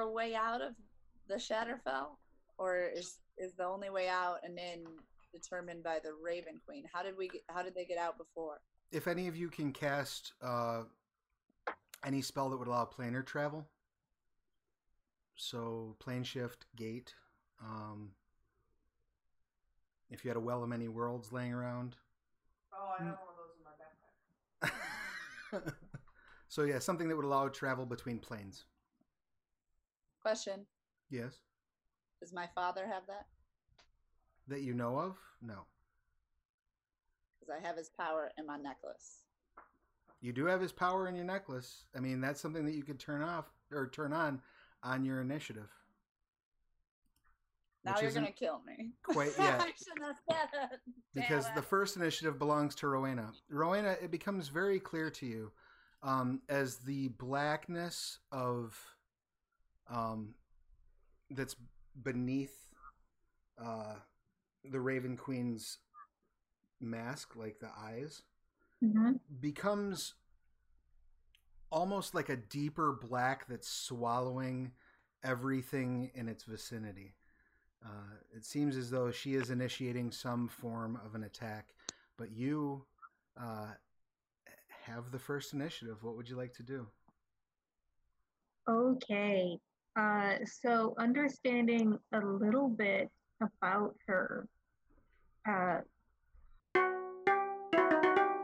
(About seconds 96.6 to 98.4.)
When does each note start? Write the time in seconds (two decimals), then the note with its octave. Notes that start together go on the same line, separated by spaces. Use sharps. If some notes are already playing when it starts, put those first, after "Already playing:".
96.75 F#4
97.27 G4
97.73 E4
97.78 F#4
97.91 D#4
98.03 F#4
98.16 G4